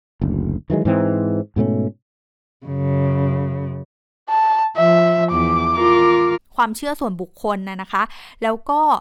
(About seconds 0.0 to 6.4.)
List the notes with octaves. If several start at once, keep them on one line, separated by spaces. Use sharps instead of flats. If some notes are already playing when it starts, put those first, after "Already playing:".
F#1 D2
D#3 E3 F#3 G#3
G#2 E3 C4
G#2 B2 A3 C#4
F#2 C#3
A5
F3 E5
E2 E3 D6
F4 A#4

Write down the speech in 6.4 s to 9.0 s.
ความเชื่อส่วนบุคคลนะนะคะแล้วก็